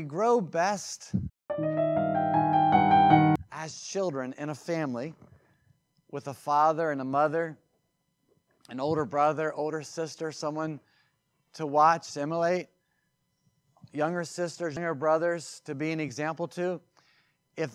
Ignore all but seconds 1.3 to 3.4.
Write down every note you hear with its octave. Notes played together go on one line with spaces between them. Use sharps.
D5
D#3
D#5
E5
G2 F5
G5
D#3 G#5
G5
G2 F#5
G5
D#3 F#5